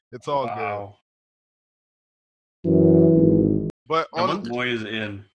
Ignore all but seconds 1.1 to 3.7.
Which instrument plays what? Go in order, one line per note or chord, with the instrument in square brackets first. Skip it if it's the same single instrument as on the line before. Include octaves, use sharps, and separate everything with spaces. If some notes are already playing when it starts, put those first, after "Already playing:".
[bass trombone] F#2 [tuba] E3
[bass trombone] G#1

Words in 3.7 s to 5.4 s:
But Yeah, on, one- Boy is in.